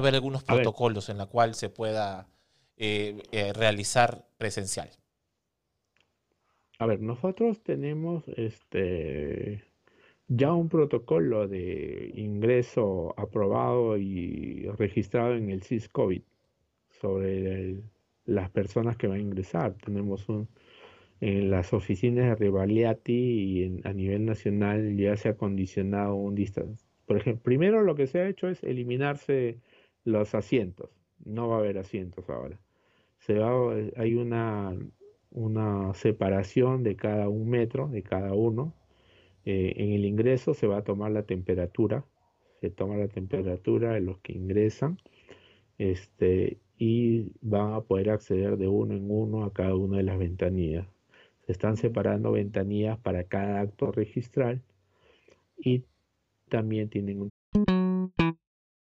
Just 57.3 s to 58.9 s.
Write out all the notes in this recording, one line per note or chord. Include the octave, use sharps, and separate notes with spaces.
G#3
F#3
E3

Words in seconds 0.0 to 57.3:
haber algunos protocolos en la cual se pueda eh, eh, realizar presencial? A ver, nosotros tenemos este ya un protocolo de ingreso aprobado y registrado en el CIS-COVID sobre las personas que van a ingresar. Tenemos un, en las oficinas de Rivaliati y a nivel nacional ya se ha condicionado un distancia. Por ejemplo, primero lo que se ha hecho es eliminarse los asientos. No va a haber asientos ahora. Se va, hay una, una separación de cada un metro, de cada uno. Eh, en el ingreso se va a tomar la temperatura. Se toma la temperatura de los que ingresan. Este, y van a poder acceder de uno en uno a cada una de las ventanillas están separando ventanillas para cada acto registral y también tienen un